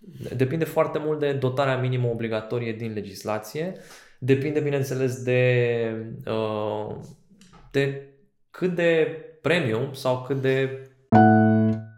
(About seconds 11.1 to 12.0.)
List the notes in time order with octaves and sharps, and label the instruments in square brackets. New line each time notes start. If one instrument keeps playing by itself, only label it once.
[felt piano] A2 F#5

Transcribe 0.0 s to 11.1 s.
Depinde foarte mult de dotarea minimă obligatorie din legislație. Depinde, bineînțeles, de, uh, de cât de premium sau cât de